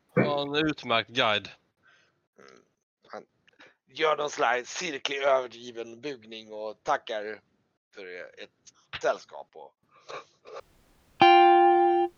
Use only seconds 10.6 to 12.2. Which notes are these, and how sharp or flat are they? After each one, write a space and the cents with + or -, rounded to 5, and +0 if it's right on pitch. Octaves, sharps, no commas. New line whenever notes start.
F4 +0 G5 +5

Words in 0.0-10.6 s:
Ja, en utmärkt guide. han gör någon slags cirklig överdriven bugning och tackar för ett sällskap. Och...